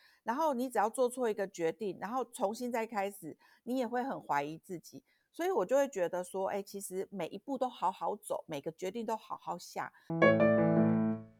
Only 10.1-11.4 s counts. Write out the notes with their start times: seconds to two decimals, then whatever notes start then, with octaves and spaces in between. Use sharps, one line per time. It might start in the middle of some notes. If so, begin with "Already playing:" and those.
Already playing: E3
10.22 A2 C#5
10.40 A2 D5
10.58 E3
10.76 A2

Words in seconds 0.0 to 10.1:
然后你只要做错一个决定，然后重新再开始，你也会很怀疑自己。所以我就会觉得说，哎，其实每一步都好好走，每个决定都好好下，